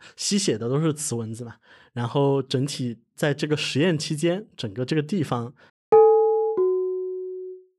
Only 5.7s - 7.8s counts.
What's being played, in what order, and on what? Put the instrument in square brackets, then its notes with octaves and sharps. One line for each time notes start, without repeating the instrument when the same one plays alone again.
[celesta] A4 G#5
F#4